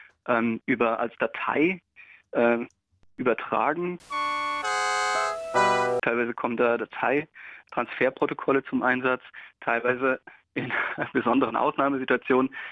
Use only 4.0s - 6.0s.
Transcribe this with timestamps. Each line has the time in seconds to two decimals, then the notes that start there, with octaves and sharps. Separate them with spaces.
4.11 D4 C#6
4.62 G#4 C5 F#5
5.15 E5
5.54 B2 G3 B4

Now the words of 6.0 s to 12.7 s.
Teilweise kommen da Dateitransferprotokolle zum Einsatz. Teilweise in besonderen Ausnahmesituationen